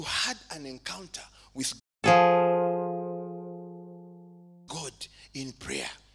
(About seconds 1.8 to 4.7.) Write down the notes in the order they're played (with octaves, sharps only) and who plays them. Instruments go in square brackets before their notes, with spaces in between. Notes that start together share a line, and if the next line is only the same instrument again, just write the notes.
[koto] F3 G#4 A4